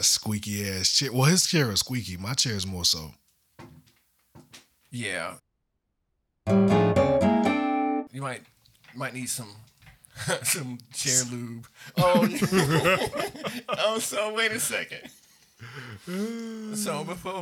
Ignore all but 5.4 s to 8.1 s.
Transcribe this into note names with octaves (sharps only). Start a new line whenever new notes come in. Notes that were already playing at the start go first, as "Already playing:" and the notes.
A2 G3
A2 F3 A3 D4 D#4 G#4
D2 C#3 C4 C#5 D5
G#3 A#3 E4
C4 D4 A4 G5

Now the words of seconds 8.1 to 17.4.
you might might need some some chair lube. Oh, oh. So wait a second. So before